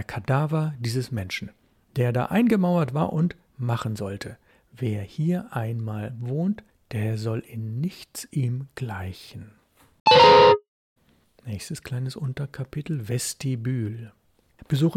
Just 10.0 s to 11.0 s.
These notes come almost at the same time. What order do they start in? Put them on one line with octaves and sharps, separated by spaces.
A5 B4 C5 A#5 G#4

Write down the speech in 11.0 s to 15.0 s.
Nächstes kleines Unterkapitel Vestibül. Besuch